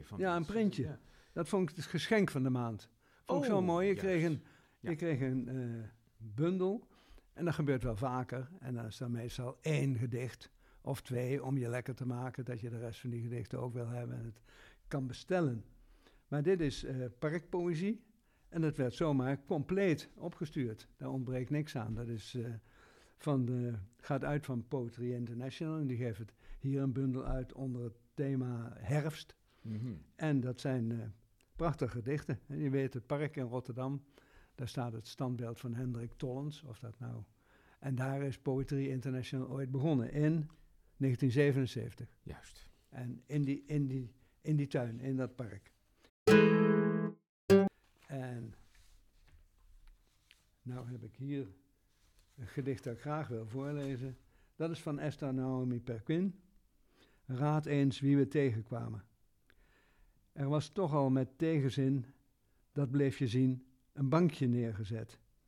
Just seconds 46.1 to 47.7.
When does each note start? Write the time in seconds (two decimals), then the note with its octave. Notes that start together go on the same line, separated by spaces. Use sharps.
46.27 E3 G#3 A3
47.50 G3